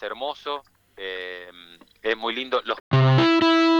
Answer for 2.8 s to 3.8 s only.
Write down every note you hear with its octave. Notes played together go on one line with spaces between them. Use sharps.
C3
E4
E4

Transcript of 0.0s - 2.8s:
hermoso, eh, es muy lindo. Los